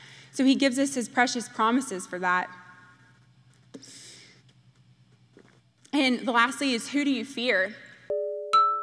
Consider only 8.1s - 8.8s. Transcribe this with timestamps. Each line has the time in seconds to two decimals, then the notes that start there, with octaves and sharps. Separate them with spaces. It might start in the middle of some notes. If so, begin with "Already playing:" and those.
Already playing: G#4 D5
8.53 E6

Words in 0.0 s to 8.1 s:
So he gives us his precious promises for that. And the lastly is who do you fear?